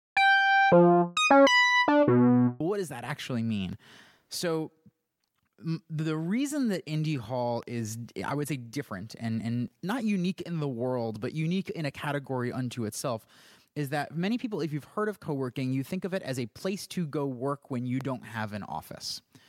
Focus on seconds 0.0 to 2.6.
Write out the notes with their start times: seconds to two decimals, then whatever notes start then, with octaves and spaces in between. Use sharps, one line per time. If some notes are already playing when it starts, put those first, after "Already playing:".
0.17 G5
0.72 F3
1.17 D#6
1.31 C#4
1.47 B5
1.88 D4
2.08 B2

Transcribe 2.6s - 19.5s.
"Well, what does that actually mean?" So the reason that indy Hall is, I would say, different and, and not unique in the world, but unique in a category unto itself is that many people, if you've heard of co working, you think of it as a place to go work when you don't have an office.